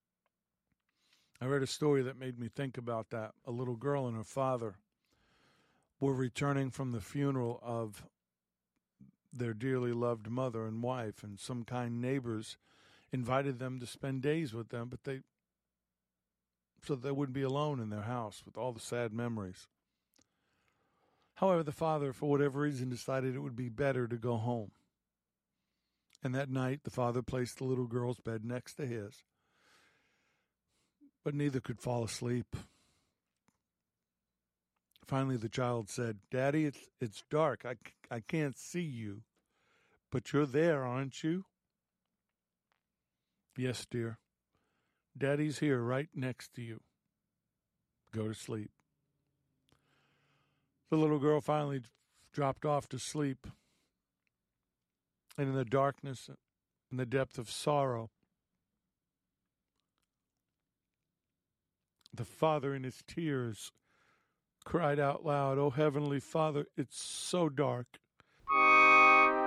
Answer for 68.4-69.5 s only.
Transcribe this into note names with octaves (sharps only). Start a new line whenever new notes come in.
C4 D#4 G4 C#6 D#6